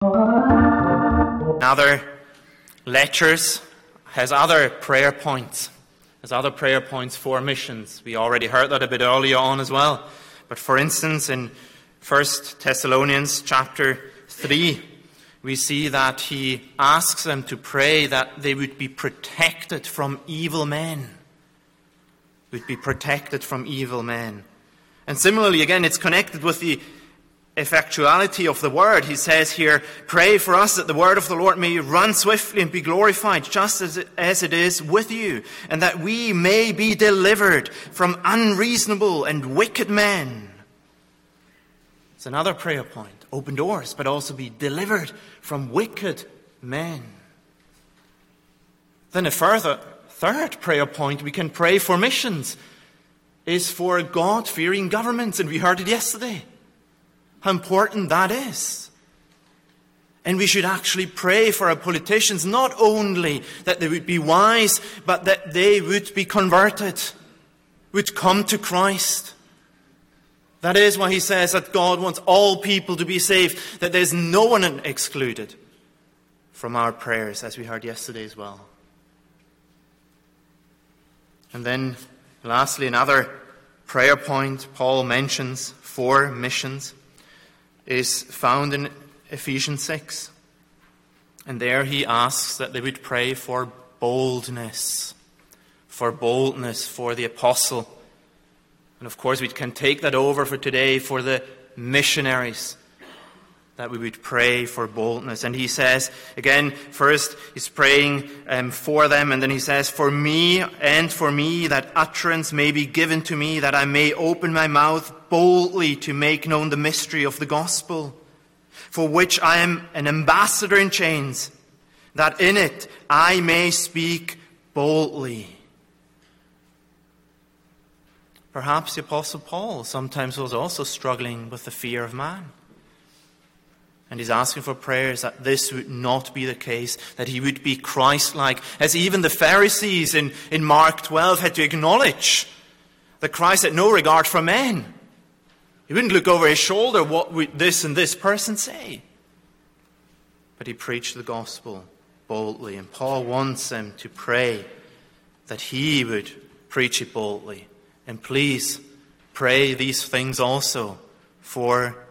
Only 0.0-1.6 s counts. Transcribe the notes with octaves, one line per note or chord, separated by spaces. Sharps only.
G3
A3
A#3
C4
F2 A#3 D4
C3 F3
D#2
D#3